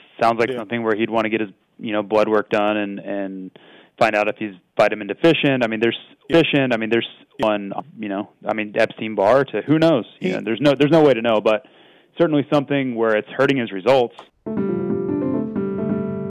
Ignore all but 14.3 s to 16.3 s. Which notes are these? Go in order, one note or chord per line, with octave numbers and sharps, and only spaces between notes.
A3
G3
F3
F3
G3
D4
C4
A3
G3
A3
G3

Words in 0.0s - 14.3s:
sounds like Yeah. something where he'd want to get his, you know, blood work done and and find out if he's vitamin deficient. I mean, there's deficient. I mean, there's one, you know, I mean, Epstein Barr to who knows. You know, there's no there's no way to know, but certainly something where it's hurting his results.